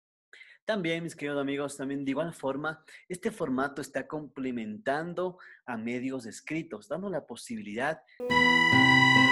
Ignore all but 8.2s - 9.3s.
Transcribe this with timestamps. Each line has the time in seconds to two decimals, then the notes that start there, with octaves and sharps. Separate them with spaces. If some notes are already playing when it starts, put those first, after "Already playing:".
Already playing: B3
8.30 E2 B5
8.72 C3
9.16 C4